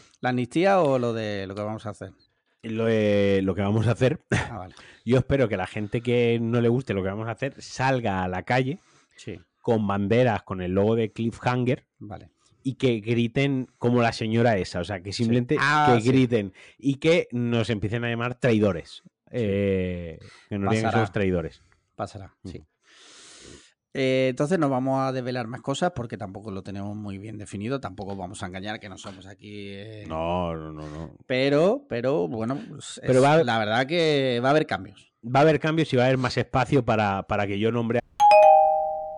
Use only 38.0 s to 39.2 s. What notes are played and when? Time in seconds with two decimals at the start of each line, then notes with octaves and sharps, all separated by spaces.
38.20 G#5
38.31 D#5
38.43 G5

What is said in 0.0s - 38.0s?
¿La amnistía o lo de lo que vamos a hacer? lo, eh, lo que vamos a hacer, Ah, vale. yo espero que la gente que no le guste lo que vamos a hacer salga a la calle Sí, con banderas con el logo de Cliffhanger vale. Y que griten como la señora esa, o sea, que simplemente Ah, que sí. griten y que nos empiecen a llamar traidores. Eh, que nos digan que somos traidores. Pasará, sí. Eh, entonces no vamos a desvelar más cosas porque tampoco lo tenemos muy bien definido. Tampoco vamos a engañar que no somos aquí. eh, No, no, no, no. Pero, pero bueno, pues, Pero es- va- la verdad que va a haber cambios. Va a haber cambios y va a haber más espacio para, para que yo nombre